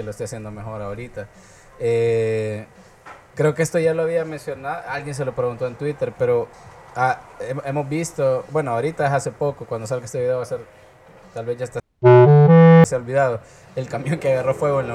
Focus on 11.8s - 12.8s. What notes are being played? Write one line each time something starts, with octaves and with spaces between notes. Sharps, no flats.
B2
D3
E3